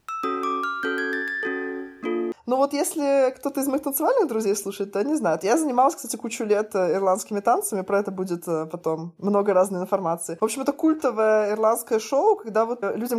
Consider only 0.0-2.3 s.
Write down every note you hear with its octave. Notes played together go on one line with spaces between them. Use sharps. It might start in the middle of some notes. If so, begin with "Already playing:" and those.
E6
C#4 F#4 A4 D#6
D6
F6
C#4 F#4 A4 G6
G#6
A6
A6
C#4 F#4 A4
A#3 D4 F4 A4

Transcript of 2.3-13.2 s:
Но вот если кто-то из моих танцевальных друзей слушает, то они знают. Я занималась, кстати, кучу лет э, ирландскими танцами, про это будет э, потом много разной информации. В общем, это культовое ирландское шоу, когда вот э, людям